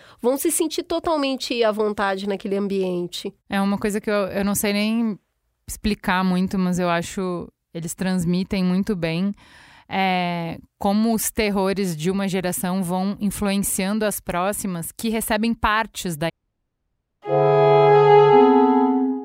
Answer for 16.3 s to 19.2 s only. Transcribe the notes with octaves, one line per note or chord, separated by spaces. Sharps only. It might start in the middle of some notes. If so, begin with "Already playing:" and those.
D3 E4 G#4 C5 F#5
A4
B3 C4